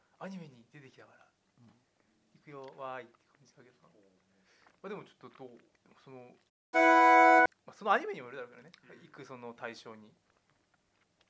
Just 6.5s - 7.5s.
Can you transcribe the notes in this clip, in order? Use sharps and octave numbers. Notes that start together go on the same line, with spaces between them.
E4 B4 F#5